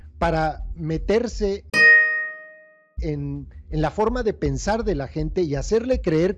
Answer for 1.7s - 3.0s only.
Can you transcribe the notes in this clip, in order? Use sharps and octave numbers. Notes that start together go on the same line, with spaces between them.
D#5